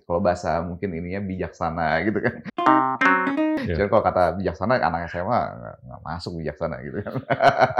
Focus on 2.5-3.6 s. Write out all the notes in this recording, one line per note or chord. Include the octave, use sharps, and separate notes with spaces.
F4
C3 D#4
F#3 C4 C#4
C#4
D#4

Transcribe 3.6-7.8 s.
Ya. Jadi kalau kata bijaksana anak SMA nggak masuk bijaksana gitu kan.